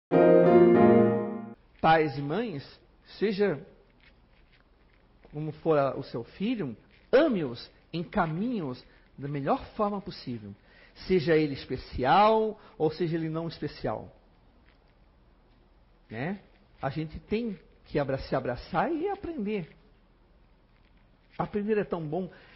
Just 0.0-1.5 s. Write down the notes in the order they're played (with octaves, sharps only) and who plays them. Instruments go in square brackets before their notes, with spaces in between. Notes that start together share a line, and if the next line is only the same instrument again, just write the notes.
[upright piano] F3 C4 D#4 A#4 D#5
F3 A#3 F4
A#2 G#3 F4 A#4 D#5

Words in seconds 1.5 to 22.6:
pais e mães, seja como for o seu filho, ame-os, encaminhe-os da melhor forma possível. Seja ele especial ou seja ele não especial. Né? A gente tem que se abraçar e aprender. Aprender é tão bom.